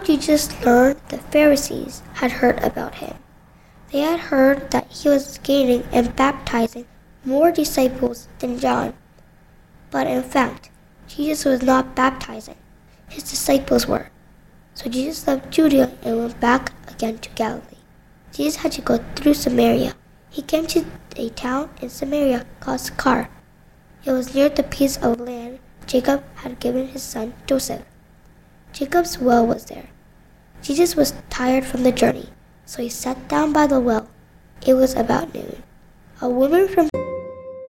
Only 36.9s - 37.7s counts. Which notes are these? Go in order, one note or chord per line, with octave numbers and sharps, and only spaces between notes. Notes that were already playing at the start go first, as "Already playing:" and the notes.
C5